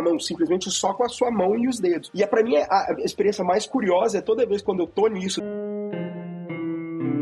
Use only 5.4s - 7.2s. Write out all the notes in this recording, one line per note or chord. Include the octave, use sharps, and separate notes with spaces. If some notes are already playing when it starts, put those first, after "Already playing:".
Already playing: G#3
F3
E3
C3
D3